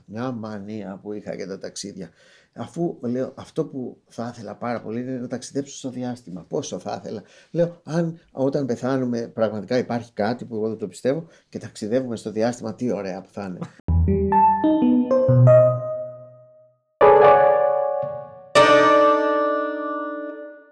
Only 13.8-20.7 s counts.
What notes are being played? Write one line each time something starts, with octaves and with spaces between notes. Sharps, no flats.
E2
G3
A5
D#4
B3
C5
B2
D#5
G#4 A4 B4 C#5 D5
C#5 D5 F#5 G#5
D4 D#4 A4 D5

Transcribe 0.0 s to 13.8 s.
Μια μανία που είχα για τα ταξίδια. Αφού λέω αυτό που θα ήθελα πάρα πολύ είναι να ταξιδέψω στο διάστημα. Πόσο θα ήθελα. Λέω, αν όταν πεθάνουμε πραγματικά υπάρχει κάτι που εγώ δεν το πιστεύω και ταξιδεύουμε στο διάστημα, τι ωραία που θα είναι.